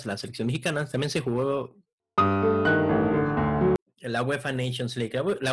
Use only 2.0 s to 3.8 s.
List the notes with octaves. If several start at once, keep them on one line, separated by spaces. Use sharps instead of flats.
G2 D#6
A3
D#3 F#6
A1
D3
D2
F#3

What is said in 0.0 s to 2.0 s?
la selección mexicana, también se jugó